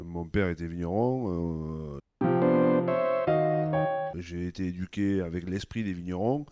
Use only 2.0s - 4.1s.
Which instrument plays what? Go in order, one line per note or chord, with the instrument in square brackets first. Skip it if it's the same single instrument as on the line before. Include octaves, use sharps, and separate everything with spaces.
[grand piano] C3 F3 [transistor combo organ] G4
[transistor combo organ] B3 D4 C5
C5 C#5 E5
[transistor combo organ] D#3 [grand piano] F#4 D#5 F5
[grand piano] C#5 G5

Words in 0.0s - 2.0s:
Mon père était vigneron.